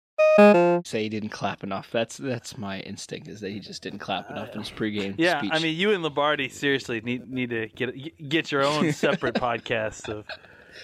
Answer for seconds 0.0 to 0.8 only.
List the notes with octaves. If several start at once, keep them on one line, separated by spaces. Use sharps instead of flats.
D#5
G#3
F3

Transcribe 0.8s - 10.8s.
say he didn't clap enough. That's that's my instinct is that he just didn't clap enough in his pregame yeah, speech. I mean, you and Lombardi seriously need need to get get your own separate podcast of